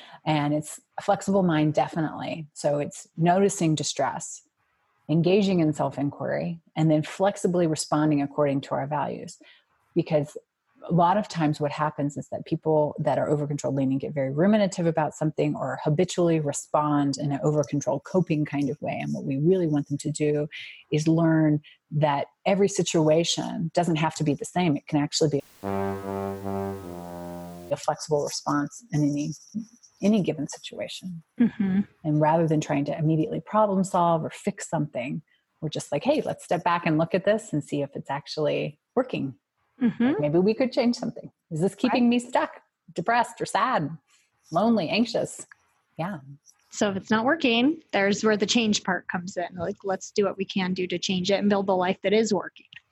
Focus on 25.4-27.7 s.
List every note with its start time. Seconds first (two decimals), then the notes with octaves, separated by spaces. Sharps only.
25.63 G2
26.03 G2
26.42 G2
26.82 F2